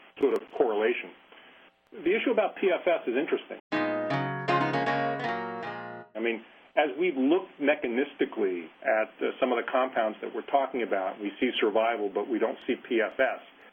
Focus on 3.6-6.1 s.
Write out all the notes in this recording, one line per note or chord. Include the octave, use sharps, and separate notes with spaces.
A#2 F3 G#3 B3 D#4
C#3 F#3
C#3 F3 G#3 C#4 F4
B3 D#4
A#3 C#4
C#3 G#3 A#3 C#4
B3
A#2 F#3 A#3
A#2 F3 G#3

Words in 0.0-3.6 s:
sort of correlation. the issue about PFS is interesting.